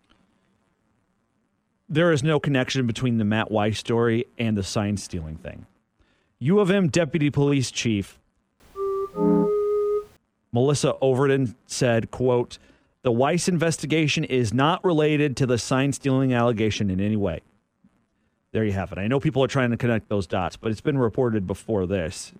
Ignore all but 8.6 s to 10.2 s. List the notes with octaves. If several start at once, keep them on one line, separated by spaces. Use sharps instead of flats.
G4
F3 G#3 D4 G#4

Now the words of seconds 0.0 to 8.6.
There is no connection between the Matt Weiss story and the sign stealing thing. U of M Deputy Police Chief